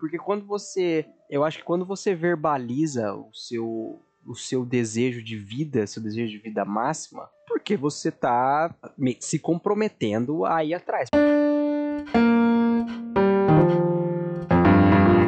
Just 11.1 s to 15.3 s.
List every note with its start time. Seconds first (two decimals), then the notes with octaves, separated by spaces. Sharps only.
11.13 D4
12.14 A#3
13.16 G3
13.48 D#3
13.57 F3
14.51 F2
14.65 G2
14.92 G2
15.06 A#2